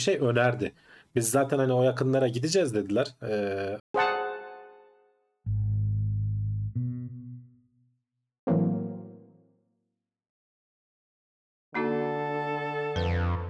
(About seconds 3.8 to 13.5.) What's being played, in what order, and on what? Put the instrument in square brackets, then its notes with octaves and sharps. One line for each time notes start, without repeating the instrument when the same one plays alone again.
[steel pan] G#4 C5 F#5 A5
[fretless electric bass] G#1
B2
[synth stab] A2 E3 F#3 A#3 C4
[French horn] D3 [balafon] A#3 D#4 F#4 [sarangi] A4
[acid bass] F2 [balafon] B4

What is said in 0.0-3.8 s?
şey önerdi. Biz zaten hani o yakınlara gideceğiz dediler. E,